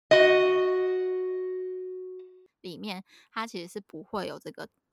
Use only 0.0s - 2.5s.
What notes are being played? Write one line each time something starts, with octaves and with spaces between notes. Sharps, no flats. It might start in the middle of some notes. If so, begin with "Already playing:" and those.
F#4 D#5